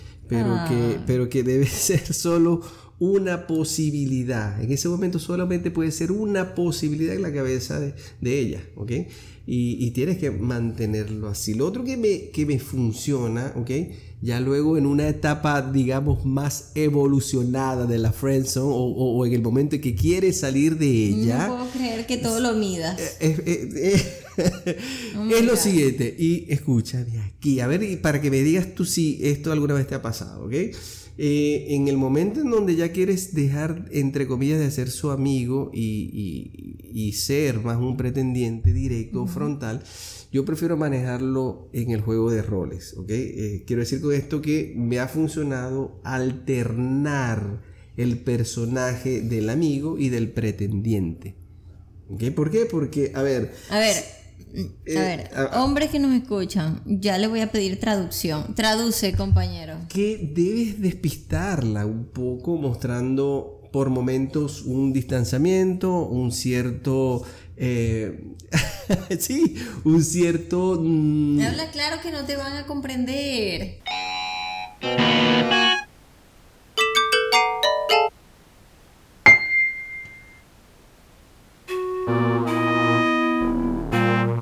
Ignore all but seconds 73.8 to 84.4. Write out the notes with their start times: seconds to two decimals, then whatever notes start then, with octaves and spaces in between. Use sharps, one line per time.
73.87 F#5 G#5
74.83 B2 C4
74.98 D#2 A#3 B3 F4
75.51 F#4 G#5
76.78 A4 D6 B6 E7
76.95 D6 G6 C#7
77.12 A4 B4 G6 C#7 E7
77.32 F#5 A#5 D6 C7 D#7
77.63 D5 D#5 B5
77.89 G#4 A4 F5 G#5 A5
79.26 C7
81.68 F#4
82.07 A#2 B3 D5
82.47 E4 D#5
83.41 D#1
83.93 A#2 G3 C4 F4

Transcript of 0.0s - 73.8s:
Pero, que, ah. pero que debe ser solo una posibilidad. En ese momento solamente puede ser una posibilidad en la cabeza de, ella, ¿ok? Y, y, tienes que mantenerlo así. Lo otro que me, que me funciona, ¿ok? ya luego en una etapa, digamos, más evolucionada de la friendzone o, o, en el momento en que quieres salir de ella. No puedo creer que todo lo midas. Eh, eh, eh, oh es lo siguiente, y escucha de aquí, a ver, para que me digas tú si esto alguna vez te ha pasado, ¿ok? en el momento en donde ya quieres dejar, entre comillas, de ser su amigo y, y, ser más un pretendiente directo o frontal, yo prefiero manejarlo en el juego de roles, ¿ok? Eh, quiero decir con esto que me ha funcionado alternar el personaje del amigo y del pretendiente. ¿Ok? ¿Por qué? Porque, a ver... A ver, a ver, eh, hombres que nos escuchan, ya le voy a pedir traducción. Traduce, compañero. Que debes despistarla un poco mostrando por momentos un distanciamiento, un cierto eh, sí, un cierto... Mm, habla claro que no te van a comprender.